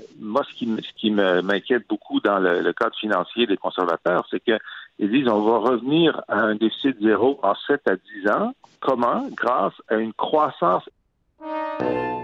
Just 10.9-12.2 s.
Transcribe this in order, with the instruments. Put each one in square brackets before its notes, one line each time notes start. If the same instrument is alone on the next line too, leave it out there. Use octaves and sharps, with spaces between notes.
[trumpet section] D4 D#4
[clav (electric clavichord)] B1 [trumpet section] F4 A5